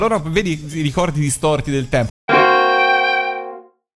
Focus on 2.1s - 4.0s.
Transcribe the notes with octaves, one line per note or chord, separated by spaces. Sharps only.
A#3 C4 F#4 G5